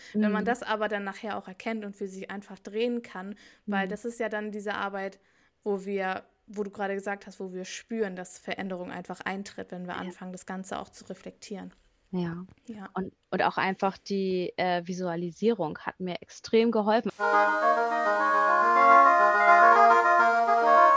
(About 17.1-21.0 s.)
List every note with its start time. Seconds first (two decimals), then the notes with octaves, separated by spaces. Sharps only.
17.19 G#3 A#4
17.33 D#4 G#4
17.47 D#4
17.61 A#3 C#5
17.76 A#3 A#4
17.90 D#4 D#5
18.05 G#3
18.19 D#4 C#5
18.33 G#3
18.48 F4
18.62 A#3
18.75 C#4 F5
18.90 F4
19.05 F4 D#5
19.19 G#3
19.33 G#3
19.40 F5
19.47 F4 D#5
19.61 A#3 C#5
19.71 A#4
19.75 A#3 G#4
19.89 F4 A#4
20.04 F4 D#5
20.19 A#3 A#4
20.33 A#3
20.47 A#3 G#4
20.57 A#4
20.62 D#4 C#5
20.76 F4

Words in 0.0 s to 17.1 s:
Mhm. Wenn man mhm. das aber dann nachher auch erkennt und für sich einfach drehen kann, weil mhm. das ist ja dann diese Arbeit, wo wir wo du gerade gesagt hast, wo wir spüren, dass Veränderung einfach eintritt, wenn wir anfangen, das Ganze auch zu reflektieren. Ja. ja. Und, und auch einfach die äh, Visualisierung hat mir extrem geholfen.